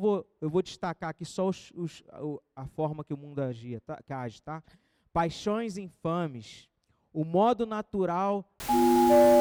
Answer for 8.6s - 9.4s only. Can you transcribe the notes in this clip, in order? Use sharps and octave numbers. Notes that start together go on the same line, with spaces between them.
B3 F4 G#5
G#5
G#5
D5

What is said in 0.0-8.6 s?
vou, eu vou destacar aqui só os, os, a forma que o mundo agia, tá, que age, tá? Paixões infames, o modo natural